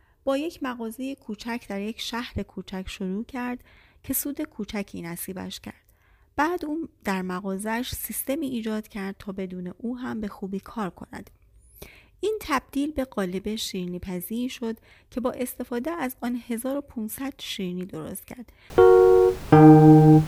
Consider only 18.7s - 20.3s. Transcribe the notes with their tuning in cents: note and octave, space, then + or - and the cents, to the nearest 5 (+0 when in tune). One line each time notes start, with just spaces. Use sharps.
F#4 +0 A#4 +0
D#3 -20 D#4 +5 G5 +0